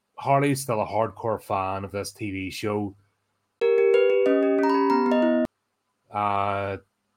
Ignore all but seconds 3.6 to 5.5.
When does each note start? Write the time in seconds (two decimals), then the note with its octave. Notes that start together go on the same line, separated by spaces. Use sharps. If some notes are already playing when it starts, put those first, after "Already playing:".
3.61 G4 A#4
3.78 G4
3.94 G4 B4
4.10 G4
4.26 C#4 D#5
4.43 G4
4.59 C#4 A#5
4.70 G4 B5
4.90 B3 A#5
5.06 B3
5.12 D#5
5.22 E4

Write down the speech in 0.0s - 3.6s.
Harley's still a hardcore fan of this TV show.